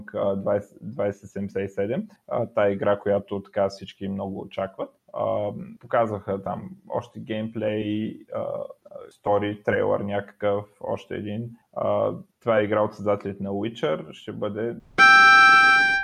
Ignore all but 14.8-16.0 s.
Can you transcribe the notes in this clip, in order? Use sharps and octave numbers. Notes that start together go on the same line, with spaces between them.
G5 E6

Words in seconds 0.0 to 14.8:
20, 2077, а, тая игра, която така всички много очакват. А, показаха там още геймплей, стори, трейлър някакъв, още един. Това е игра от създателите на Witcher. Ще бъде,